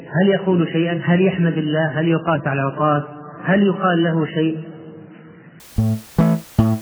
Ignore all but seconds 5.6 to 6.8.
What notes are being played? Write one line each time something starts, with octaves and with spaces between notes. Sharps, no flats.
A2
E3 A3
A2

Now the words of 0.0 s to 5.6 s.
هل يقول شيئا؟ هل يحمد الله؟ هل يقاس على عقاس؟ هل يقال له شيء؟